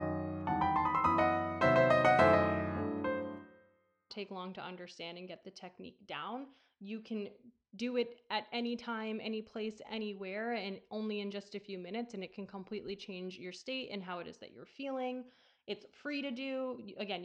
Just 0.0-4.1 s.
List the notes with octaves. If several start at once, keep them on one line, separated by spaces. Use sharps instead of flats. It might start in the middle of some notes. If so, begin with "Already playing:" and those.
Already playing: F#2 D#3 F#3 D#5
E2 D#3 G3 F#5 A5
G5 B5
A5 C6
B5 D#6
C6 E6
F#2 E3 B3 E4 B5 D#6
D#5 F#5
C3 D#3 F#3 B3 C5 E5
C5 E5
D#5
D#5 F#5
F#2 D#3 A3 E4 C5 E5
D#5
G2 F#3 A3 E4
C5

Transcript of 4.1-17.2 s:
take long to understand and get the technique down you can do it at any time, any place, anywhere, and only in just a few minutes. And it can completely change your state and how it is that you're feeling. It's free to do. Again,